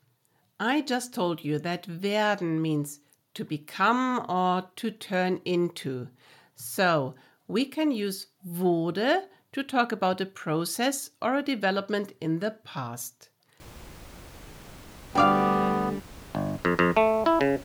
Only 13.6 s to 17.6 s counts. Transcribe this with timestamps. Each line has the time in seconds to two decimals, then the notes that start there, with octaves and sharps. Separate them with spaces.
15.15 D2 G3 B3 D5 F5 G5 D6
16.35 G1
16.65 F2
16.79 F2
16.97 A3
17.26 E4
17.41 C#3